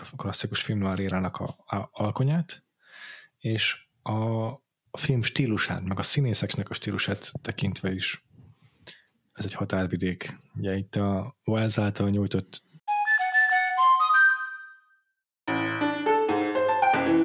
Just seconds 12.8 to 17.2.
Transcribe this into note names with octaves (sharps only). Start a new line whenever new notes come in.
G#5
A6
F#5
A6
F#5
C6
D#6
G6
A1
D4
A4
G#2
C5
A5
G5
F#1
E3